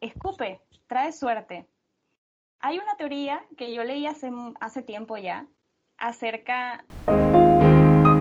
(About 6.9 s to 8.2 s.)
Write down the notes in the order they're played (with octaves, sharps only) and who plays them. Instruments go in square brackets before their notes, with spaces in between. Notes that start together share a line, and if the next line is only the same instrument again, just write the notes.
[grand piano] D#2 D#3 G#3 C4 [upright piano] D#5
[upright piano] F4 F5
[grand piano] D#2 D#3 G#3 C4
[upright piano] D#6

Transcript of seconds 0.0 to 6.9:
escupe, trae suerte. Hay una teoría que yo leí hace, hace tiempo ya acerca,